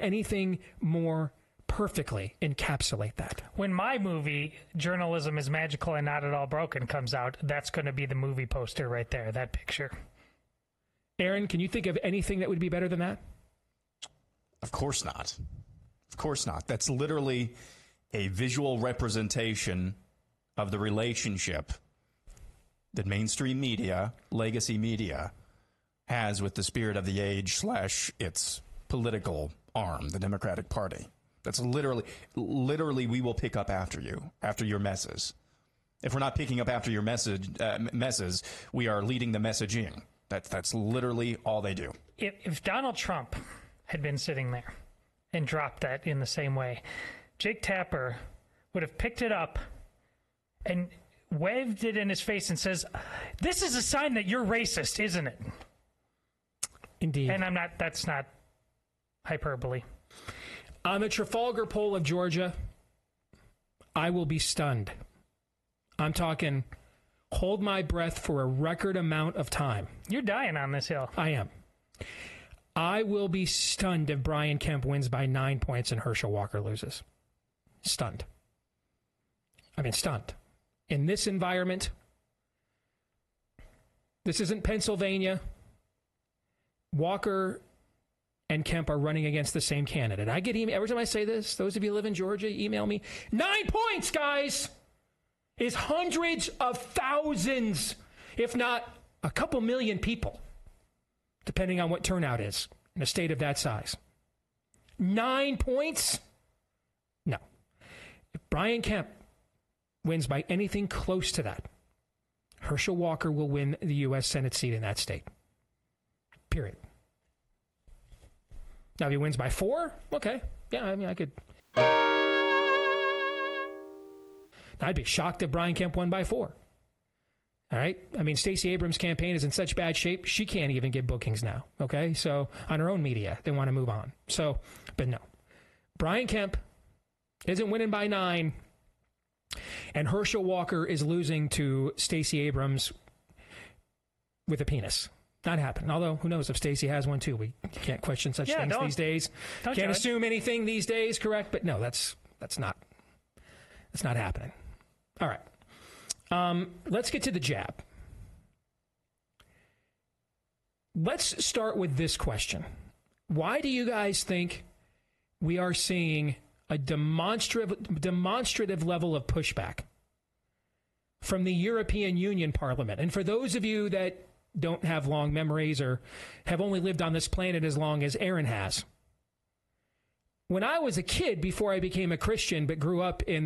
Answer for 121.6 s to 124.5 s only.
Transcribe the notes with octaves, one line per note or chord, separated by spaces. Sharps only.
D#4 G4 A#4 C#5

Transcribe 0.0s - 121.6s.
anything more perfectly encapsulate that? When my movie, Journalism is Magical and Not at All Broken, comes out, that's going to be the movie poster right there, that picture. Aaron, can you think of anything that would be better than that? Of course not. Of course not. That's literally a visual representation of the relationship that mainstream media, legacy media, has with the spirit of the age slash its political arm, the Democratic Party. That's literally, literally, we will pick up after you, after your messes. If we're not picking up after your message, uh, messes, we are leading the messaging. That's that's literally all they do. If, if Donald Trump had been sitting there and dropped that in the same way, Jake Tapper would have picked it up and waved it in his face and says, "This is a sign that you're racist, isn't it?" Indeed. And I'm not, that's not hyperbole. On the Trafalgar poll of Georgia, I will be stunned. I'm talking hold my breath for a record amount of time. You're dying on this hill. I am. I will be stunned if Brian Kemp wins by nine points and Herschel Walker loses. Stunned. I mean, stunned. In this environment, this isn't Pennsylvania. Walker and Kemp are running against the same candidate. I get email every time I say this. Those of you live in Georgia, email me nine points, guys. is hundreds of thousands, if not a couple million people, depending on what turnout is in a state of that size. Nine points? No. If Brian Kemp wins by anything close to that, Herschel Walker will win the U.S. Senate seat in that state. Period. Now, if he wins by four, okay. Yeah, I mean, I could.